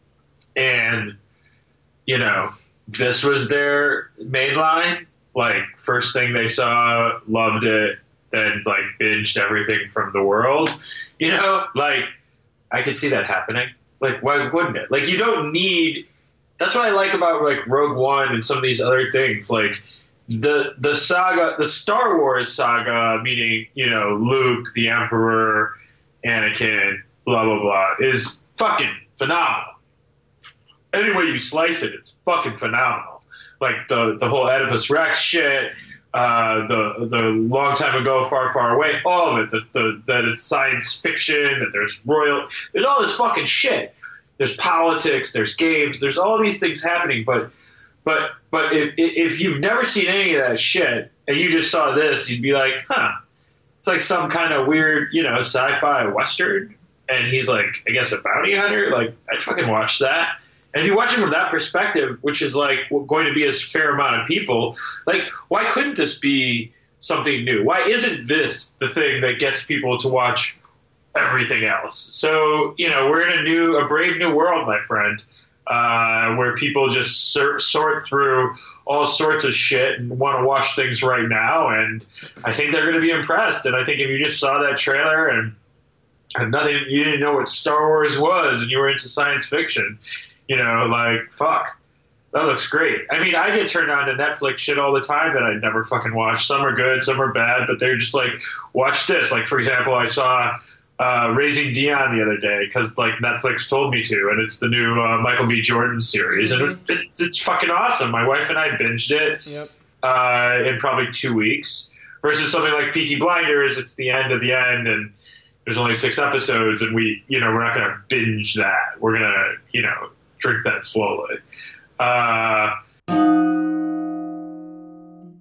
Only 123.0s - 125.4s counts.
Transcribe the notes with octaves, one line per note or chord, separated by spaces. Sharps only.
F3 D#4 F#5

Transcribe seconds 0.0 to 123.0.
and you know this was their main line, like first thing they saw, loved it, then like binged everything from the world, you know, like I could see that happening. Like, why wouldn't it? Like, you don't need that's what I like about like Rogue One and some of these other things. Like the the saga, the Star Wars saga, meaning you know Luke, the Emperor, Anakin, blah blah blah, is fucking phenomenal. Any way you slice it, it's fucking phenomenal. Like the the whole Oedipus Rex shit. Uh, the the long time ago, far far away, all of it. The, that it's science fiction. That there's royal. There's all this fucking shit there's politics, there's games, there's all these things happening. But but but if if you've never seen any of that shit and you just saw this, you'd be like, huh, it's like some kind of weird, you know, sci-fi western. And he's like, I guess a bounty hunter. Like I'd fucking watch that. And if you watch it from that perspective, which is like going to be a fair amount of people, like why couldn't this be something new? Why isn't this the thing that gets people to watch everything else. So you know, we're in a new, a brave new world, my friend, uh, where people just sort, sort through all sorts of shit and want to watch things right now. And I think they're going to be impressed. And I think if you just saw that trailer and and nothing, you didn't know what Star Wars was, and you were into science fiction, you know, like fuck. That looks great. I mean, I get turned on to Netflix shit all the time that I never fucking watch. Some are good, some are bad, but they're just like, watch this. Like, for example, I saw uh, Raising Dion the other day because like Netflix told me to, and it's the new uh, Michael B. Jordan series, and it, it's, it's fucking awesome. My wife and I binged it Yep. uh, in probably two weeks. Versus something like Peaky Blinders, it's the end of the end, and there's only six episodes, and we, you know, we're not going to binge that. We're going to, you know, drink that slowly. Uh,